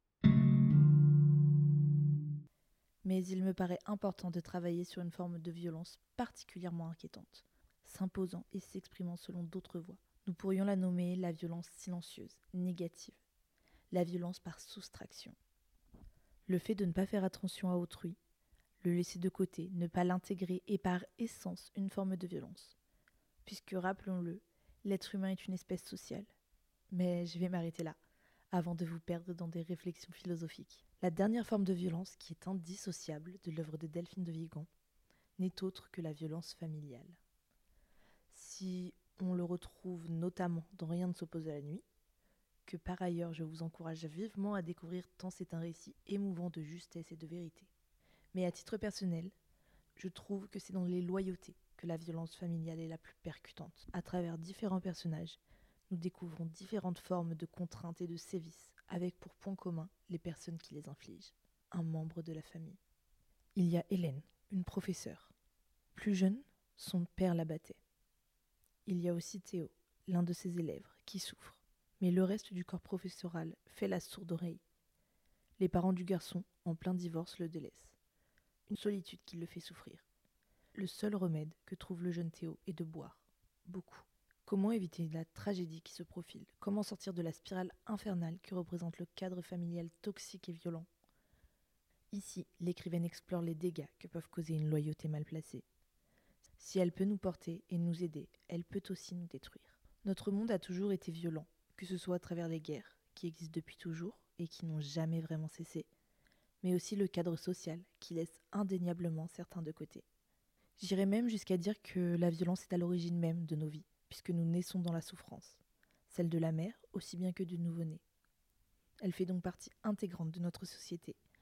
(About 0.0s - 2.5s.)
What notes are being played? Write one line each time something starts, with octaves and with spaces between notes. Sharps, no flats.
C#3 F#3 G#3 A3
D3 F3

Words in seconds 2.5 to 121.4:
mais il me paraît important de travailler sur une forme de violence particulièrement inquiétante, s'imposant et s'exprimant selon d'autres voies. Nous pourrions la nommer la violence silencieuse, négative, la violence par soustraction. Le fait de ne pas faire attention à autrui, le laisser de côté, ne pas l'intégrer est par essence une forme de violence. Puisque, rappelons-le, l'être humain est une espèce sociale. Mais je vais m'arrêter là avant de vous perdre dans des réflexions philosophiques. La dernière forme de violence qui est indissociable de l'œuvre de Delphine de Vigan n'est autre que la violence familiale. Si on le retrouve notamment dans Rien ne s'oppose à la nuit, que par ailleurs je vous encourage vivement à découvrir tant c'est un récit émouvant de justesse et de vérité. Mais à titre personnel, je trouve que c'est dans les loyautés que la violence familiale est la plus percutante. À travers différents personnages, nous découvrons différentes formes de contraintes et de sévices, avec pour point commun les personnes qui les infligent, un membre de la famille. Il y a Hélène, une professeure. Plus jeune, son père la battait. Il y a aussi Théo, l'un de ses élèves, qui souffre. Mais le reste du corps professoral fait la sourde oreille. Les parents du garçon, en plein divorce, le délaissent. Une solitude qui le fait souffrir. Le seul remède que trouve le jeune Théo est de boire. Beaucoup. Comment éviter la tragédie qui se profile? Comment sortir de la spirale infernale que représente le cadre familial toxique et violent? Ici, l'écrivaine explore les dégâts que peuvent causer une loyauté mal placée. Si elle peut nous porter et nous aider, elle peut aussi nous détruire. Notre monde a toujours été violent, que ce soit à travers les guerres, qui existent depuis toujours et qui n'ont jamais vraiment cessé, mais aussi le cadre social, qui laisse indéniablement certains de côté. J'irais même jusqu'à dire que la violence est à l'origine même de nos vies puisque nous naissons dans la souffrance, celle de la mère aussi bien que du nouveau-né. Elle fait donc partie intégrante de notre société,